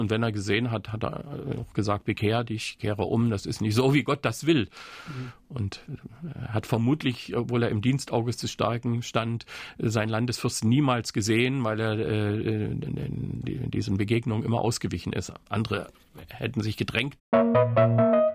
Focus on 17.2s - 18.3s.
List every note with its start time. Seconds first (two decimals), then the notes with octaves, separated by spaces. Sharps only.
17.33 A#3 C#5 E5
17.54 A#2 B4 D#5
17.77 A#2 C#5 E5
17.98 A#3 E5
18.13 D#5